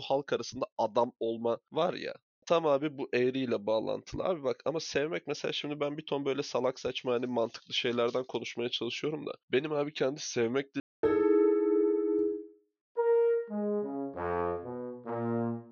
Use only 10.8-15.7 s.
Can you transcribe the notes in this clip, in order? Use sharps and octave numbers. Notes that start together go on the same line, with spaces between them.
D#4 E4 G#4 A4
A#4
G#3
C#3
F2
B2
A#2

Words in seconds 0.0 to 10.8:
halk arasında adam olma var ya Tam abi bu eğriyle bağlantılı. Abi bak ama sevmek mesela şimdi ben bir ton böyle salak saçma hani mantıklı şeylerden konuşmaya çalışıyorum da. Benim abi kendi sevmekle